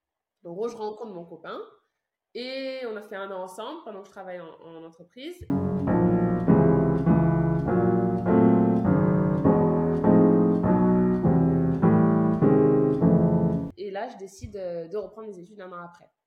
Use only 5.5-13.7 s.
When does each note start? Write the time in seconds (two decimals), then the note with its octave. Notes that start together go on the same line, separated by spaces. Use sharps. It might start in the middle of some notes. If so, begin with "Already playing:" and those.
Already playing: G1 F#2 C#3
5.87 B1 A#2 F3
6.47 C#2 C3 E3 G#3 C#4
7.06 C#2 C#3 E3
7.66 A#1 A#2 F#3
8.26 A#2 F#3 A3 C4
8.85 G#1 F#2 C#3
9.44 E1 E2 B2 G#3 C#4
10.04 A2 F3 G#3 C4 D#4
10.63 B1 B2 F#3
11.23 E1 E2 C3
11.82 A2 E3 G3
12.42 C3 D#3 G#3 C#4
13.01 F2 C#3 E3 A3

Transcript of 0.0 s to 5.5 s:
Donc, en gros, je rencontre mon copain et on a fait un an ensemble pendant que je travaille en, en entreprise.